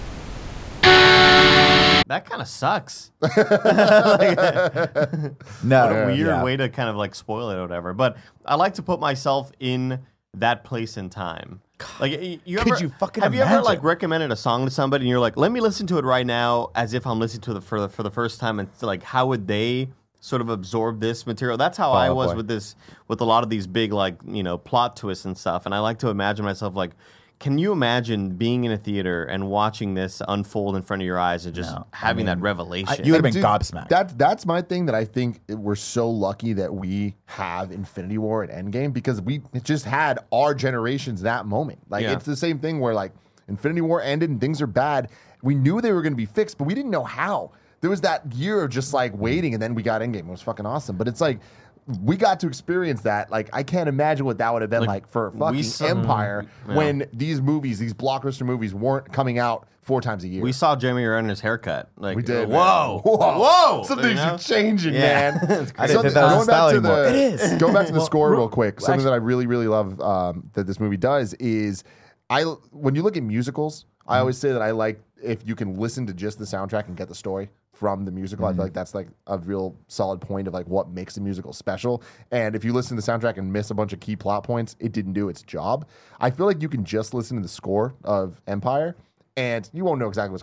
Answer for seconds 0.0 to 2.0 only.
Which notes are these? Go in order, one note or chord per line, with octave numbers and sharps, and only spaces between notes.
F#2 D3 F#4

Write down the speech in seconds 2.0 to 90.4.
that kind of sucks. No. What a weird yeah. way to kind of like spoil it or whatever. But I like to put myself in that place in time. Like y- you Could ever, you fucking have you ever like recommended a song to somebody and you're like, let me listen to it right now as if I'm listening to it for the for the first time and like how would they sort of absorb this material? That's how I was Boy. with this with a lot of these big like you know plot twists and stuff. And I like to imagine myself like. Can you imagine being in a theater and watching this unfold in front of your eyes and just No, I having that mean, revelation? you would've been dude, gobsmacked. That's that's my thing that I think we're so lucky that we have Infinity War and Endgame because we just had our generations that moment. Like Yeah. it's the same thing where like Infinity War ended and things are bad. We knew they were going to be fixed, but we didn't know how. There was that year of just like waiting, and then we got Endgame. It was fucking awesome. But it's like we got to experience that. Like I can't imagine what that would have been Like, like, for fucking saw- Empire Yeah. when these movies, these blockbuster movies, weren't coming out four times a year. We saw Jeremy Renner's haircut. Like We did. Whoa, whoa, whoa, Some you know? are changing, Yeah. man. I didn't think that going back to anymore. the It is. going back to the Well, score real- quick. Something that I really really love um, that this movie does is I when you look at musicals, I always say that I like if you can listen to just the soundtrack and get the story from the musical. I feel like that's like a real solid point of like what makes a musical special. And if you listen to the soundtrack and miss a bunch of key plot points, it didn't do its job. I feel like you can just listen to the score of Empire and you won't know exactly what's